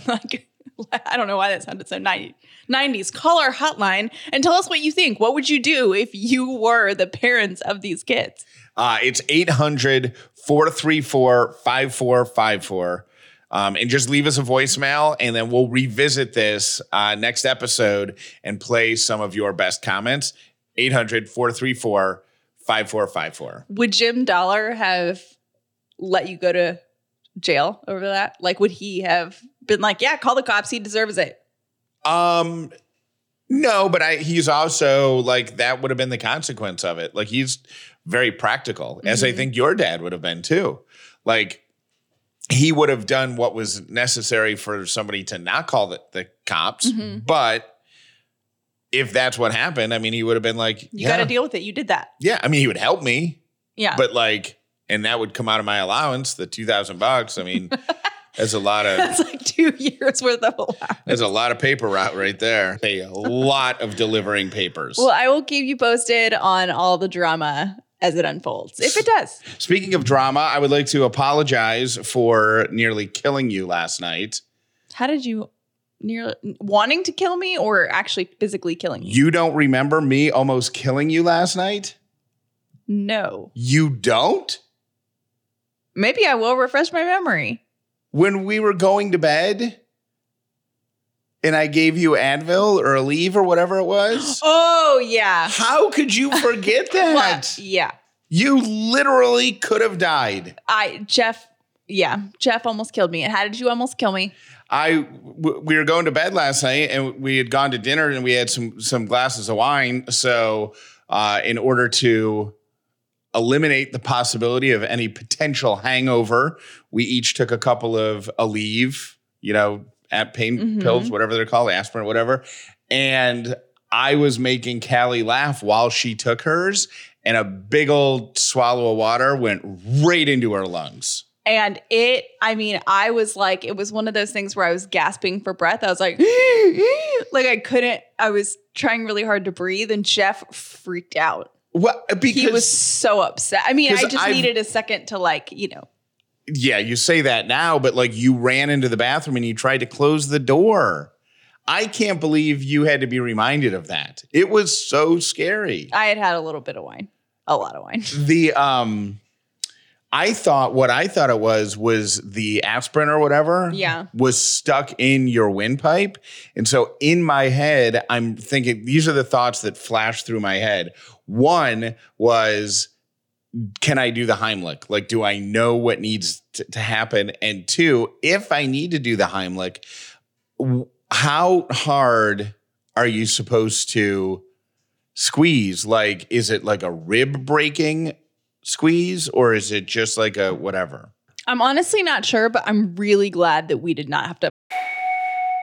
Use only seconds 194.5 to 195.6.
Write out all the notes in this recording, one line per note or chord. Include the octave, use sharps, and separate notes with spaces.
F#5